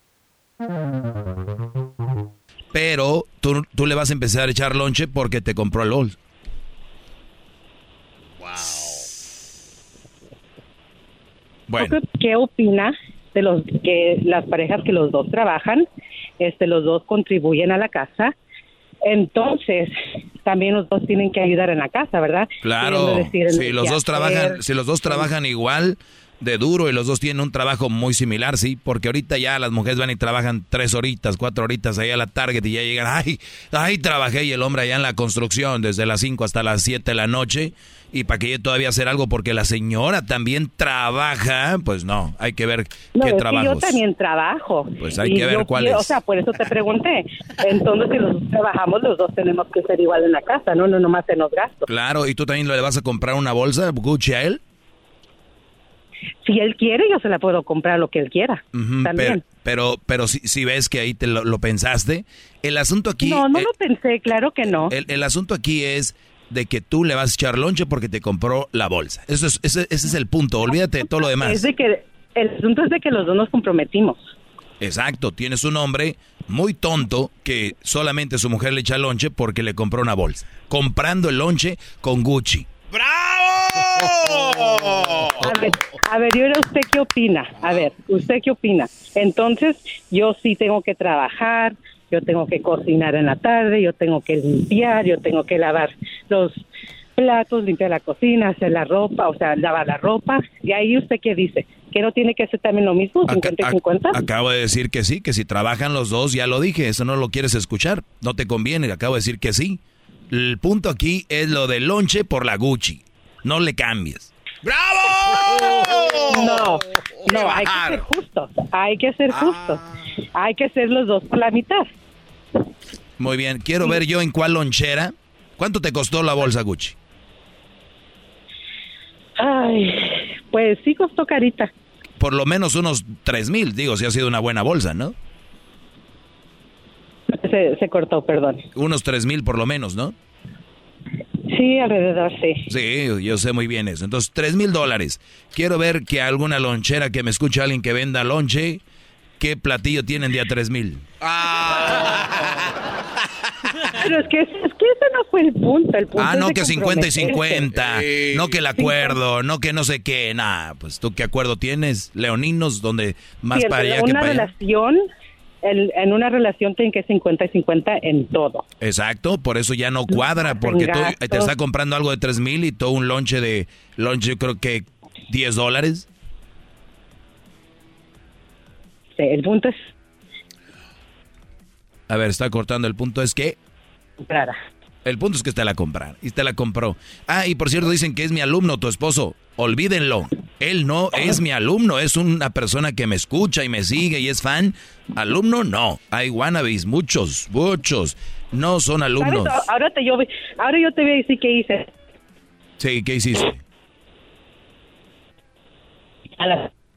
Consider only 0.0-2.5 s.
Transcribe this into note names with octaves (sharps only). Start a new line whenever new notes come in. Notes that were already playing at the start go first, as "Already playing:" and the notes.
A#3
F3
D#3
C#3
C3
A#2
G#2
F#2
F#2
G#2
A#2
C3
A#2
C3
G#2